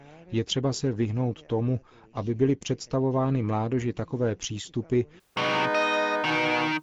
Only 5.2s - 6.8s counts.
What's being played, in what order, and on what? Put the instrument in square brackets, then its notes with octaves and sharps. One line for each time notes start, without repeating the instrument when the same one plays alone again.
[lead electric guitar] C3 F#3 [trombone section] G#3 B3 D#4
[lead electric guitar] D#5
[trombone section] B2 [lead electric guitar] D#3 D#4